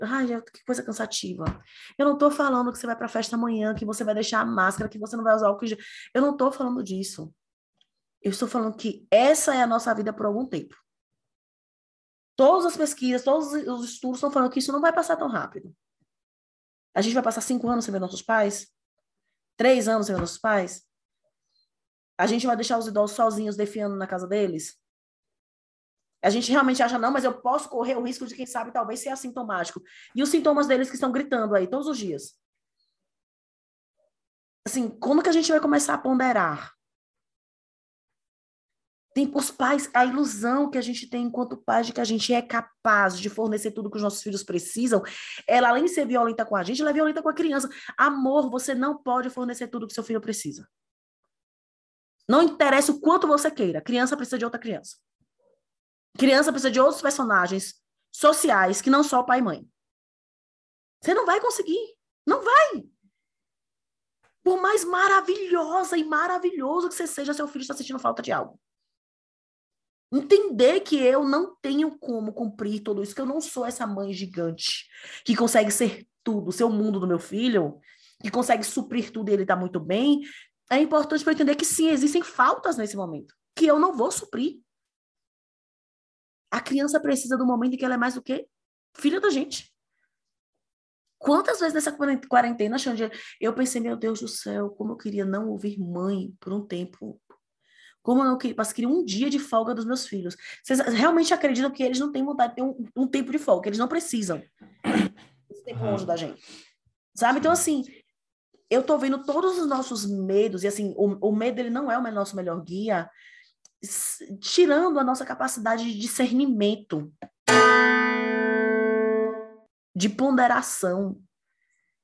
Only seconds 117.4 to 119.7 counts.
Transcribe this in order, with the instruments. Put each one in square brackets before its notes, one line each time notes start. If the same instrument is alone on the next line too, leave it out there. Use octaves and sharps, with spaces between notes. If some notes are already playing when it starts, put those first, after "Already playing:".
[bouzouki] A3 B3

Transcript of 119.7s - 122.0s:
de ponderação,